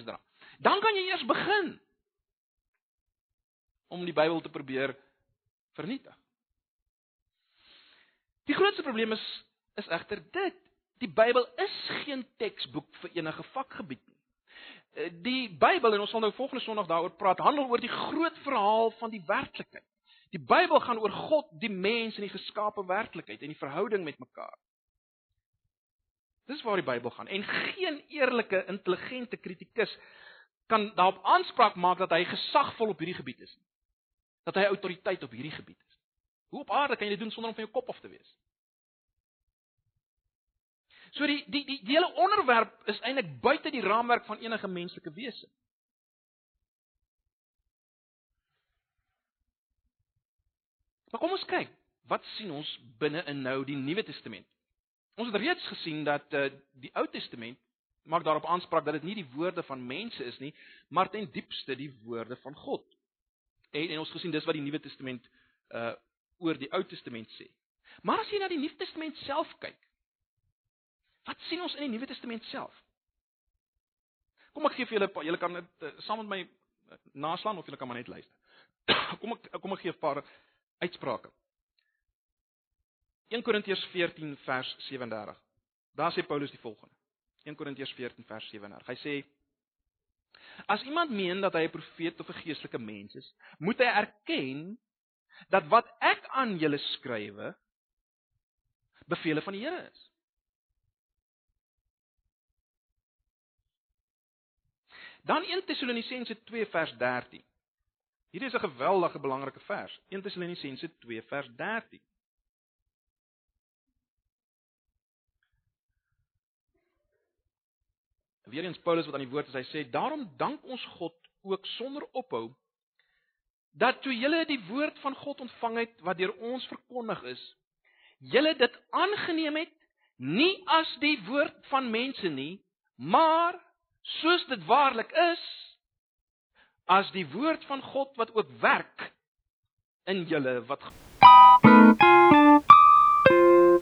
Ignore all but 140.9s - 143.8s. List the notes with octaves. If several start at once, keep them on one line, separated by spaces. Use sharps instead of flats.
G5 B5 D#6
A3 B3 D#4 A#4 B4
F4 G#5
D4 A5
D6 D#6
F4 C5